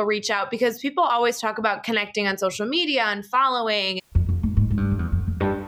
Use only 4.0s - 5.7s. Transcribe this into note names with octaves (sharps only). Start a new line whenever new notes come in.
F2
F2
G#2
G#2
G#2
G2
F2
E2
F2
F2
G2